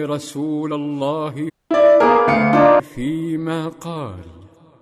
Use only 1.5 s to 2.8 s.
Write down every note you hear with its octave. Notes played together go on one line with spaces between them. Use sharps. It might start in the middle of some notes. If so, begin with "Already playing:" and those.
E4 D5
A#3 B3 G#4 A#4
D2 F5 C#7
A#3 D4 D#4 F4